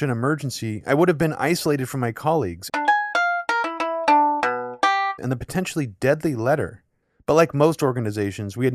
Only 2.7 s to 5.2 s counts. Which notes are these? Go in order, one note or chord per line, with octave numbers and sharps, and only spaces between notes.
D4
G#5
F5
A#4
E4
E4
D4
B2
G4